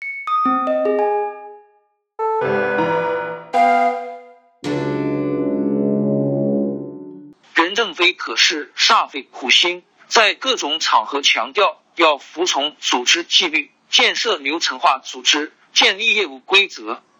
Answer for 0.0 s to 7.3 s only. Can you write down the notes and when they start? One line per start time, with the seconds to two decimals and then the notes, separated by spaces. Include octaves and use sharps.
0.02 C#7
0.27 D#6
0.45 C4
0.67 D#5
0.85 G#4
0.99 G#5
2.19 A4
2.41 G#1 C3 B4
2.78 A#1 E3 A#5
3.54 B3 F5 G5
4.64 C#2 D3 F#3 D4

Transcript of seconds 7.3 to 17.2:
任正非可是煞费苦心，在各种场合强调要服从组织纪律，建设流程化组织，建立业务规则。